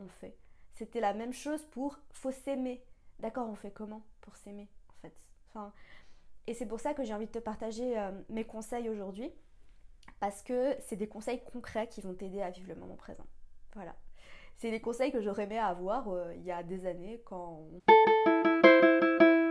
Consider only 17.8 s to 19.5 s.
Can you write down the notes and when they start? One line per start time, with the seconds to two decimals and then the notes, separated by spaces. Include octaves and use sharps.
17.88 A4
18.07 A4
18.26 E4
18.45 E4
18.63 E4 C5
18.82 E4
19.02 E4
19.20 E4